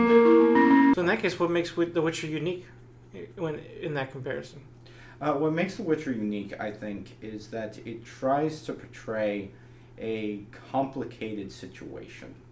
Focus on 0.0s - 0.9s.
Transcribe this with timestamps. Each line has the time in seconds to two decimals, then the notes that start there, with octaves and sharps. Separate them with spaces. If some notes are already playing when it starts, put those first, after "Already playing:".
Already playing: A#3
0.10 A#4
0.25 E4
0.40 B3
0.55 C#4
0.70 C#4